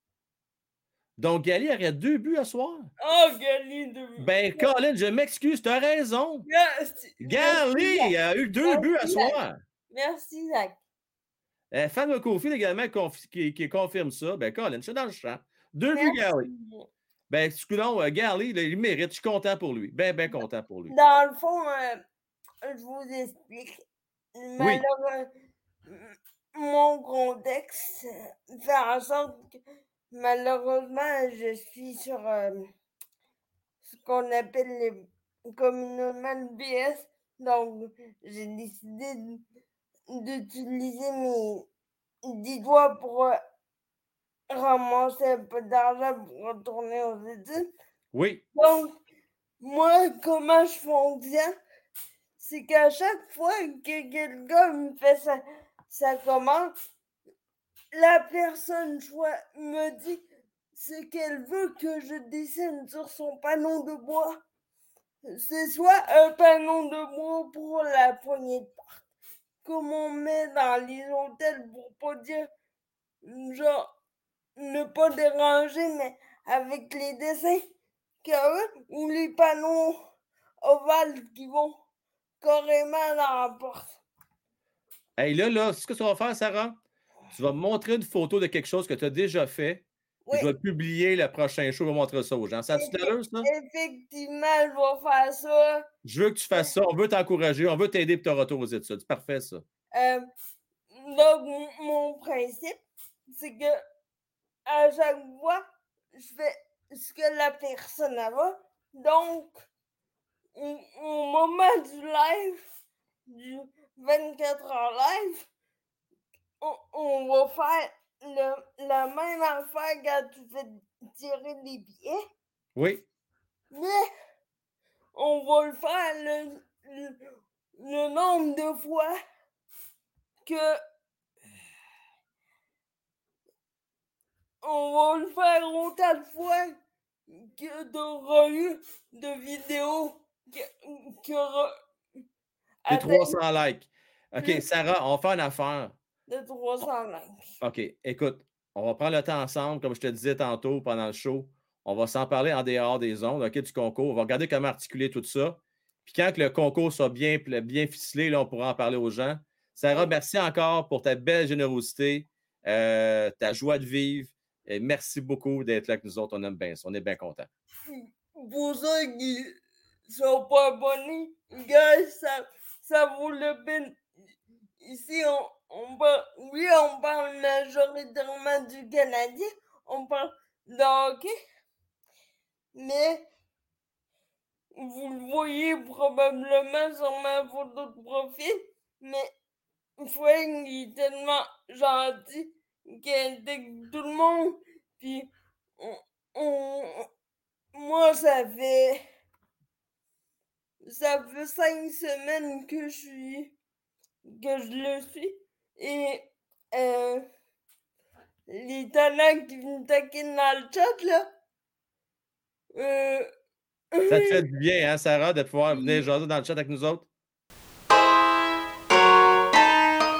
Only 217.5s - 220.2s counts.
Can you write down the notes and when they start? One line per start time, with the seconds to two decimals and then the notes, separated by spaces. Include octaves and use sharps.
217.90 E4 G#4 C5 D#5
218.90 F#3 A#4 C5 C#5
219.53 D#4 A5 B5
220.00 D#5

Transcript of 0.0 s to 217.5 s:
Donc, Gali aurait deux buts à soir. Oh, Gali de. Ben, Colin, je m'excuse, tu as raison. Merci. Gali Merci, a eu deux buts à soir. Merci, Zach. Euh, Fan de Cofield également qui, qui confirme ça. Ben, Colin, je suis dans le champ. Deux buts, Gali. Ben, excusez-moi, euh, Gali, là, il mérite. Je suis content pour lui. Ben, ben content pour lui. Dans le fond, euh, je vous explique. Mon contexte fait en sorte que malheureusement, je suis sur euh, ce qu'on appelle les communément BS. Donc, j'ai décidé d'utiliser mes 10 doigts pour euh, ramasser un peu d'argent pour retourner aux études. Oui. Donc, moi, comment je fonctionne, c'est qu'à chaque fois que quelqu'un me fait sa, sa commande, la personne me dit ce qu'elle veut que je dessine sur son panneau de bois. C'est soit un panneau de bois pour la poignée de porte, comme on met dans les hôtels pour pas dire, genre, ne pas déranger, mais avec les dessins eux, ou les panneaux ovales qui vont carrément dans la porte. Hey, là, là, ce que tu vas faire, Sarah, tu vas me montrer une photo de quelque chose que tu as déjà fait. puis Je vais publier le prochain show. Je vais montrer ça aux gens. Ça a-tu de l'allure, ça? Effectivement, je vais faire ça. Je veux que tu fasses ça. On veut t'encourager. On veut t'aider pour ton retour aux études. C'est parfait, ça. Euh, donc, mon- principe, c'est que à chaque fois, je fais ce que la personne a. Donc, au, au moment du live, du 24 heures live, on, on va faire le- la même affaire quand tu fais tirer les billets, Oui. mais on va le faire le, le, le nombre de fois que on va le faire autant de fois que d'auras eu de vidéos que, que aura T'es atteint 300 likes. OK. Sarah, on faire une affaire. De 300 likes. OK, écoute, on va prendre le temps ensemble, comme je te disais tantôt pendant le show. On va s'en parler en dehors des ondes, OK, du concours. On va regarder comment articuler tout ça. Puis quand le concours soit bien, bien ficelé, là, on pourra en parler aux gens. Sarah, merci encore pour ta belle générosité, euh, ta joie de vivre. Et merci beaucoup d'être là avec nous autres. On aime bien ça. On est bien contents. Pour ceux qui sont pas abonnés, ça, ça vaut le peine. Ici, on, on parle, oui, on parle majoritairement du Canadien, on parle de hockey, mais vous le voyez probablement sur ma photo de profil, mais Frank est tellement gentil qu'il intègre tout le monde, puis on, on- moi, ça fait. Ça fait cinq semaines que je suis. que je le suis. Et. euh, les talents qui me taquinent dans le chat, là. euh, Ça te fait du bien, hein, Sarah, de pouvoir venir jaser dans le chat avec nous autres?